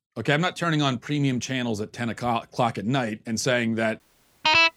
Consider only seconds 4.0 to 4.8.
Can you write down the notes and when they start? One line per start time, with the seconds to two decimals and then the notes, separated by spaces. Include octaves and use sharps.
4.45 D#4
4.55 E4